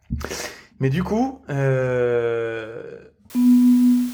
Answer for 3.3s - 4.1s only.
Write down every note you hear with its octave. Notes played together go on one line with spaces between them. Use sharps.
B3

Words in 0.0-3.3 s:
Mais du coup, euh,